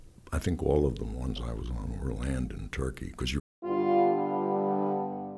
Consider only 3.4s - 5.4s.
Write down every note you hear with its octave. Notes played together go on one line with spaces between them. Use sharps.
G2 D3 G3 B3 F4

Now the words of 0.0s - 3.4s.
I think all of the ones I was on were land in Turkey because you